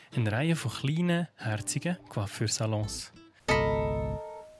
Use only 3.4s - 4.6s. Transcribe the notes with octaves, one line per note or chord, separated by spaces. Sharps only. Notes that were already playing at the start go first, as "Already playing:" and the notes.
G#1 C#2 B2 A4 A#4 D#5 B5